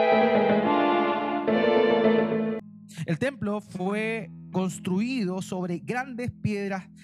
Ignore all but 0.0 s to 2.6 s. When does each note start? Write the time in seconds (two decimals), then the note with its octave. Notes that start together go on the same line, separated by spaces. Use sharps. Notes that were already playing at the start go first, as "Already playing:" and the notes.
Already playing: A3 G#4 B4 E5 G5
0.12 A3
0.21 A#3
0.35 G#3
0.49 G#3
0.63 A3 D4 F4
1.48 A3 F4 A4 D5
1.55 B3
1.62 A#3
1.76 B3
1.90 A#3
2.04 A3
2.18 A3
2.32 A3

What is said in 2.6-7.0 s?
El templo fue construido sobre grandes piedras